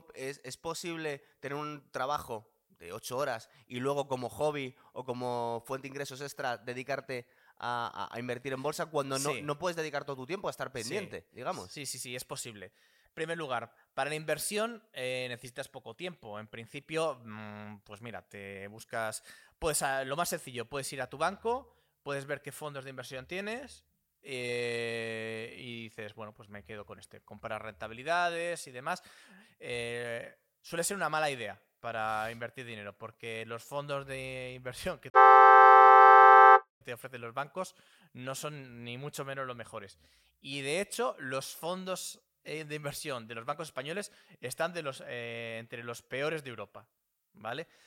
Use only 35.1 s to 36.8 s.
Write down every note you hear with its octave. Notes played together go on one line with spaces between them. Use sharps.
G4 A4 C5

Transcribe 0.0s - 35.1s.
es, es posible tener un trabajo de ocho horas y luego como hobby o como fuente de ingresos extra dedicarte a, invertir en bolsa cuando no, no, puedes dedicar todo tu tiempo a estar pendiente, digamos. Sí, sí, sí, es posible. En primer lugar, para la inversión eh, necesitas poco tiempo. En principio, mm, pues mira, te buscas. Puedes, lo más sencillo, puedes ir a tu banco, puedes ver qué fondos de inversión tienes. Eh, y dices, bueno, pues me quedo con este. Comparar rentabilidades y demás. Eh, suele ser una mala idea para invertir dinero, porque los fondos de inversión que